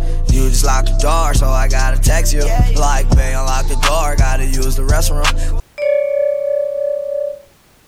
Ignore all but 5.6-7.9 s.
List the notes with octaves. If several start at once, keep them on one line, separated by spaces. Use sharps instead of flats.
C#5 D5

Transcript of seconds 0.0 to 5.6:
You just locked the door, so I gotta text you. Like, babe, unlock the door, gotta use the restroom.